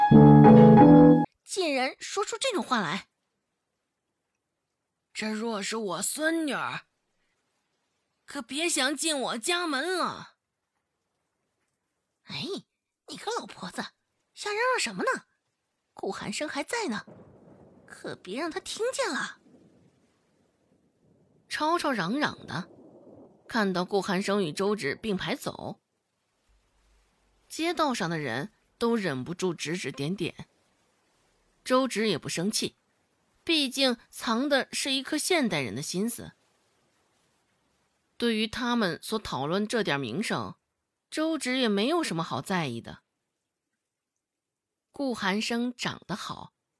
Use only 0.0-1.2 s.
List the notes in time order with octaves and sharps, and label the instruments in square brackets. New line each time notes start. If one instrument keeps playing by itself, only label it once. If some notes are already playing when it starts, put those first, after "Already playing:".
Already playing: [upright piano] G#5
[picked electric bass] D3 A3 D4
[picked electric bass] C#3 E3 A3 [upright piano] G#5
[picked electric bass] E3 B3 D4 [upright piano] G#5